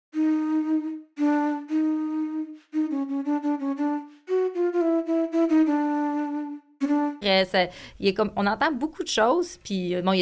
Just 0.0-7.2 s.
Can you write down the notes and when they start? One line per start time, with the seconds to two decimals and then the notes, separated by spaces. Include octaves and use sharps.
0.14 D#4
1.18 D4
1.70 D#4
2.74 D#4
2.91 C#4
3.09 C#4
3.25 D4
3.43 D4
3.60 C#4
3.77 D4
4.29 F#4
4.55 F4
4.73 F4
4.81 E4
5.06 E4
5.32 E4
5.50 D#4
5.67 D4
6.81 C#4
6.87 D4